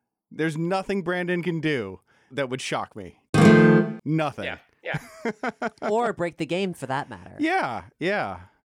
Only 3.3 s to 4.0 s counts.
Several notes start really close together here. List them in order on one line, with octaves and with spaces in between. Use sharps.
D#3 A#3 F3 A3